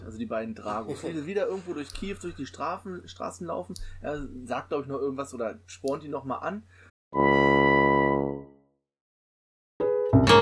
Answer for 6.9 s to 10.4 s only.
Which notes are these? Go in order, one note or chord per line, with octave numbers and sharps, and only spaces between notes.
C#2 B5
G#4 B4
C2 F#2
G#2 C#3 A#3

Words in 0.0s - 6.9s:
Also die beiden Dragos. Die wieder irgendwo durch Kiew, durch die Straßen, Straßen laufen. Er sagt, glaube ich, noch irgendwas oder spornt ihn noch mal an,